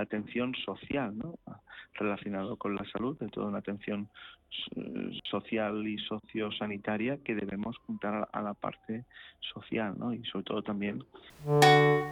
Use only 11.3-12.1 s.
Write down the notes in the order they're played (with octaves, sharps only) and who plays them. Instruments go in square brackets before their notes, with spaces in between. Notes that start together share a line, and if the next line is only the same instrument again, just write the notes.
[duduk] D3
[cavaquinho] F#4